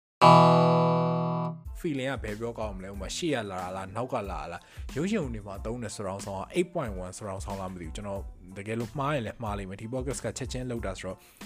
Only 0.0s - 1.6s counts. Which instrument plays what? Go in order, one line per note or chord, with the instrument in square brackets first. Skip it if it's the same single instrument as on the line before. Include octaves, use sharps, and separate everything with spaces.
[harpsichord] B2 E3